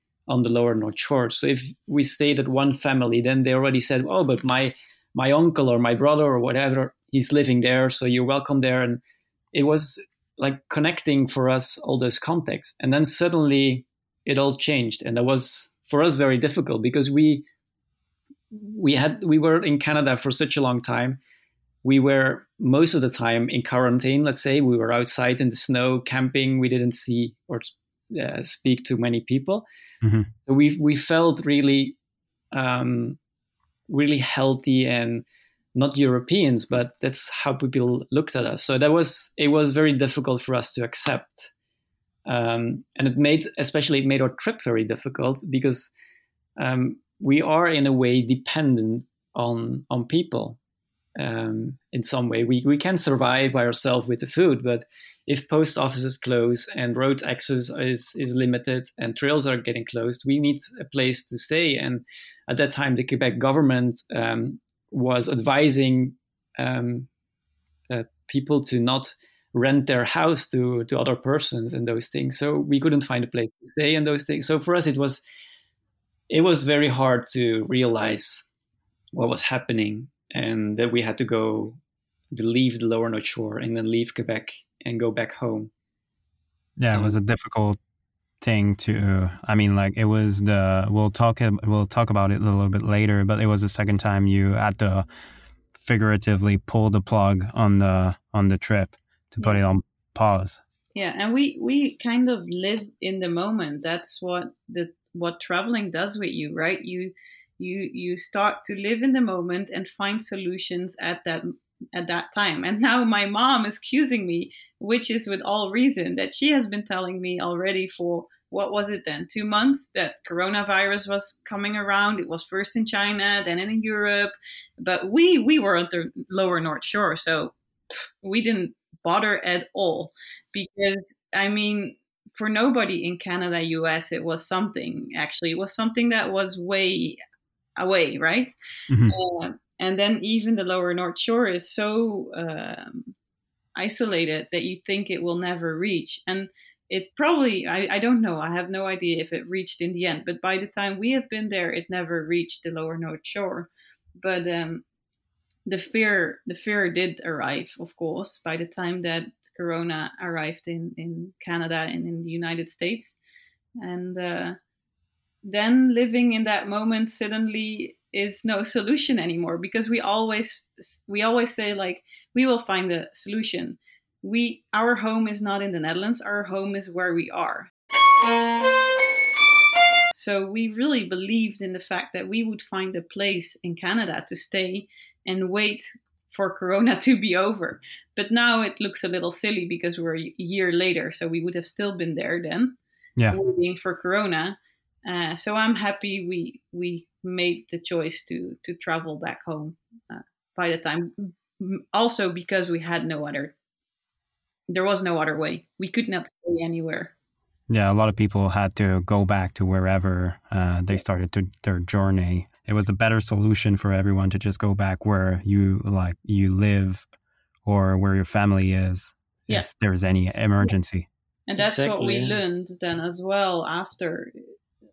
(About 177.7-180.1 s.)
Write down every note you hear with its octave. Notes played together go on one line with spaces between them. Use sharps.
C#6
A#3
C5
C#7
D6
F5